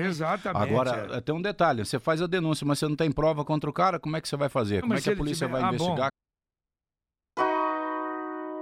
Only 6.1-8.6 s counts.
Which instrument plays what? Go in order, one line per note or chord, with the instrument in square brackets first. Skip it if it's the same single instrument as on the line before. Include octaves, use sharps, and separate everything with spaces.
[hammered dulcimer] D#4 F#4 B4